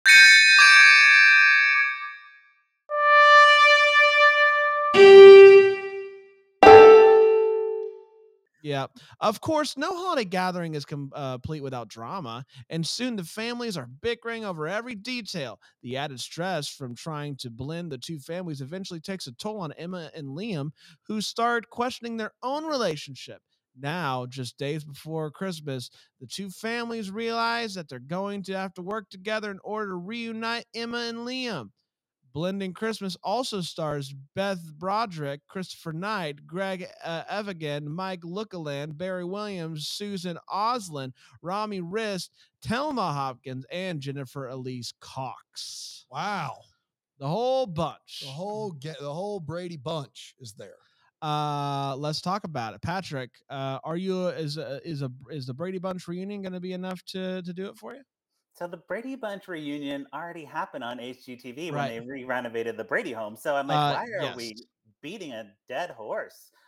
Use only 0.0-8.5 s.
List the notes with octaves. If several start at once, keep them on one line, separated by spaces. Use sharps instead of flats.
G6 A6 A#6 C#7 D#7
D6 G#6 D7
D5
G4
G4 A4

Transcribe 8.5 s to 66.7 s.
Yeah. Of course, no holiday gathering is com- uh, complete without drama, and soon the families are bickering over every detail. The added stress from trying to blend the two families eventually takes a toll on Emma and Liam, who start questioning their own relationship. Now, just days before Christmas, the two families realize that they're going to have to work together in order to reunite Emma and Liam. Blending Christmas also stars Beth Broderick, Christopher Knight, Greg uh, Evigan, Mike Lookinland, Barry Williams, Susan Oslin, Rami Rist, Telma Hopkins, and Jennifer Elise Cox. Wow. The whole bunch. The whole get the whole Brady bunch is there. uh, let's talk about it. Patrick, uh, are you is a, is a is the Brady Bunch reunion going to be enough to to do it for you? So the Brady Bunch reunion already happened on HGTV Right. when they re-renovated the Brady home. So I'm like, Uh, why are we beating a dead horse